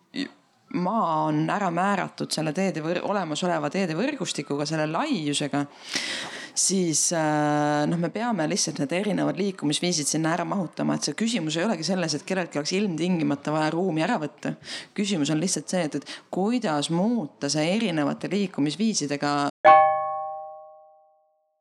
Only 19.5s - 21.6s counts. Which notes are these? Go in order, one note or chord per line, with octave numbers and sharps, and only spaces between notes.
D#5 G5 C#6